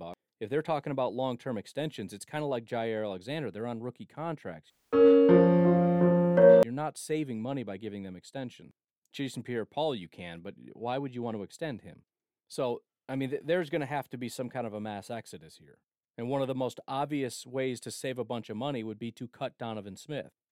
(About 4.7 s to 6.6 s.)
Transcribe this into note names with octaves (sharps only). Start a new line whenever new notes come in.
C#4 A#4
F3
F4
F3
A#3 C#5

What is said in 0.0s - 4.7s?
bucks. If they're talking about long-term extensions, it's kind of like Jaire Alexander. They're on rookie contracts.